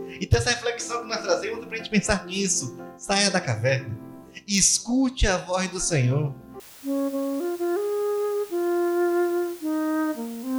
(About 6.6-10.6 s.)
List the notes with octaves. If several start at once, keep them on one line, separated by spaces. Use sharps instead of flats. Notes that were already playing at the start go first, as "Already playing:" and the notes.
C#4
C#4
F4
F4
G#4
F4
D#4
A#3
C4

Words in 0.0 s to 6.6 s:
Então essa reflexão que nós trazemos é para a gente pensar nisso. Saia da caverna. Escute a voz do Senhor.